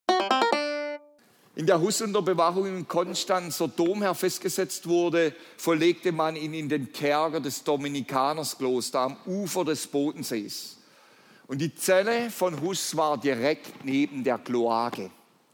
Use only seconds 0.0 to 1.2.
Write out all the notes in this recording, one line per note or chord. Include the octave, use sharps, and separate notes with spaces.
F#4
G3
C4
A#4
D4